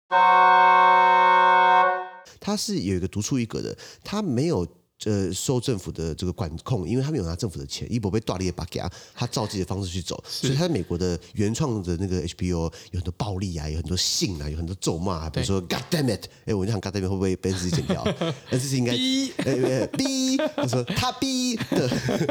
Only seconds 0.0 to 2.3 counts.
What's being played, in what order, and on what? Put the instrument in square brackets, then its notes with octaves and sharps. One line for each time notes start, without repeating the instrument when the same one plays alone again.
[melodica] F#3 F#4 C5 C#6